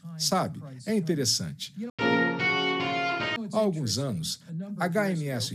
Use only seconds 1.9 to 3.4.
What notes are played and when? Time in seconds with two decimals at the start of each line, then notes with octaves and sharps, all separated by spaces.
1.99 C#3 F3 A#3 C#4 A#4
2.40 F#4
2.80 F4
3.21 D#4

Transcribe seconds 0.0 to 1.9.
Sabe, é interessante.